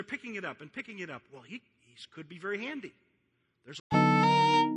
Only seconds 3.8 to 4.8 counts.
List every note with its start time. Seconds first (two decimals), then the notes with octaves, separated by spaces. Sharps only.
3.92 D3 F#3 B3 D#4 A4
4.23 A#4